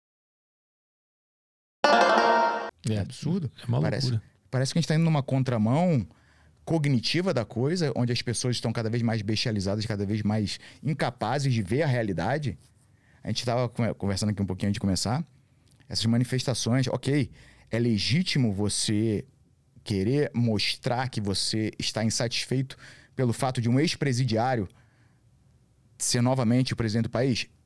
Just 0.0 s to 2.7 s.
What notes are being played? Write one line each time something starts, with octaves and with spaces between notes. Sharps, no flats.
D4
A#3
C5
A3
A#4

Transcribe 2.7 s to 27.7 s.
É, é absurdo. É uma parece, parece que a gente tá indo numa contramão cognitiva da coisa, onde as pessoas estão cada vez mais bestializadas, cada vez mais incapazes de ver a realidade. A gente estava conversando aqui um pouquinho antes de começar. Essas manifestações, ok, é legítimo você querer mostrar que você está insatisfeito pelo fato de um ex-presidiário ser novamente o presidente do país?